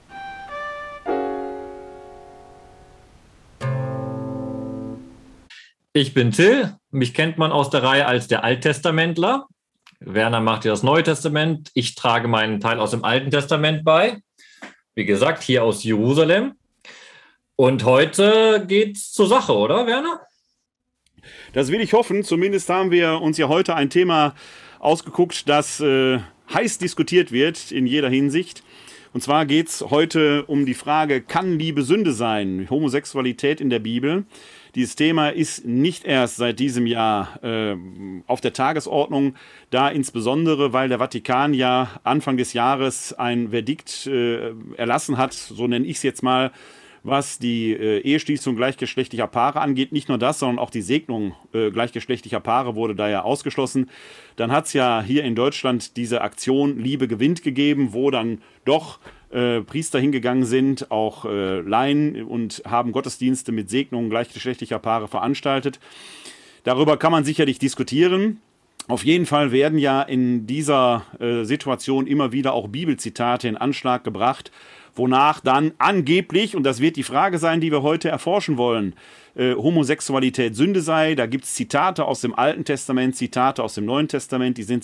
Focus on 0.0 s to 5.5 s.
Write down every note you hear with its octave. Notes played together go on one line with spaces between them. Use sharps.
G5
D5
C#4 F#4 G#4 A#4 F5
A2 C3